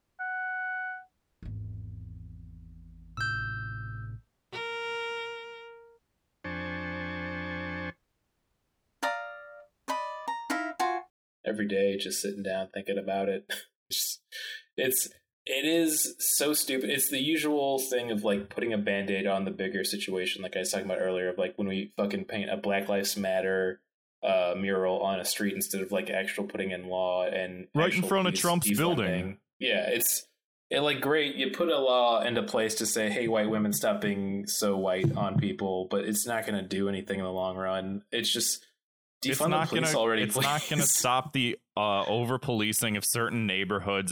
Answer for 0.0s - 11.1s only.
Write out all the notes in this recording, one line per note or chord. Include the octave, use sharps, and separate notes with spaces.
F#5
G#1 E2
A1 A2 C3 E6 G6
A#4
F2 D4 C5 G#5 A5 C#6
D5 F5 A#5 D#6
D5 D#5 B5
A#5
D#4 E4 E5 F5
F4 F#4 G#5